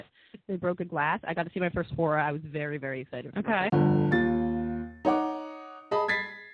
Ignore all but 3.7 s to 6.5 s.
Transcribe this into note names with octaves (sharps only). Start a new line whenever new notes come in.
G1 F2 D3
D#2 F4 A6
D#4 C#5 F#5 D6
G#4 D#5 A5 B5
G#6 A6 B6 C7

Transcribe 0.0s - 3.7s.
they broke a glass. I got to see my first hora. I was very, very excited for my Okay.